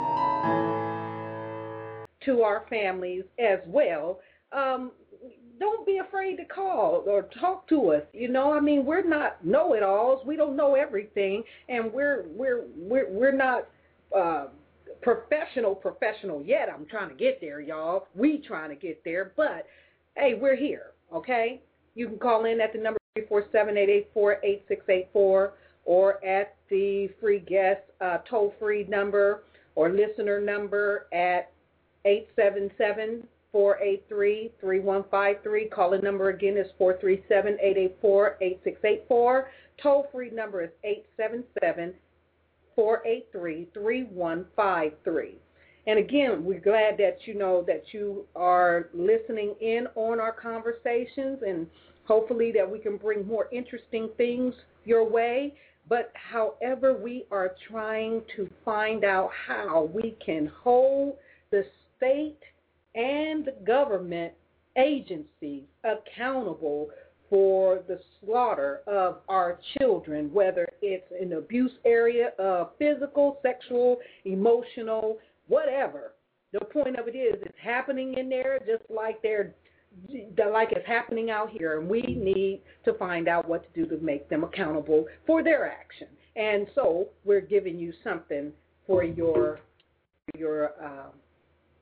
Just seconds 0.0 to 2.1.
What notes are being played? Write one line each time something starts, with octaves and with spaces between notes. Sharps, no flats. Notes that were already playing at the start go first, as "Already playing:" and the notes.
Already playing: C3 D#3 A5 A#5
B5
A2 E3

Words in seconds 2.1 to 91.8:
to our families as well. Um, don't be afraid to call or talk to us. You know, I mean, we're not know-it-alls. We don't know everything, and we're we're we're we're not uh, professional professional yet. I'm trying to get there, y'all. We trying to get there, but hey, we're here. Okay, you can call in at the number three four seven eight eight four eight six eight four or at the free guest uh, toll free number or listener number at 877 483 3153. Call in number again is 437 884 8684. Toll free number is 877 483 3153. And again, we're glad that you know that you are listening in on our conversations and hopefully that we can bring more interesting things your way. But however, we are trying to find out how we can hold the state and the government agencies accountable for the slaughter of our children, whether it's in abuse area of physical, sexual, emotional, whatever. The point of it is, it's happening in there just like they're like it's happening out here, and we need to find out what to do to make them accountable for their action. And so we're giving you something for your your um,